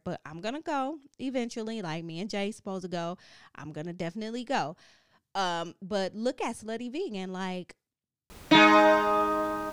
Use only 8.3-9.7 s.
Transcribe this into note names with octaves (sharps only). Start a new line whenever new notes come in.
G#3 D#4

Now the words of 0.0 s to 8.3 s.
but I'm gonna go eventually. Like me and Jay supposed to go. I'm gonna definitely go. Um, but look at Slutty Vegan. Like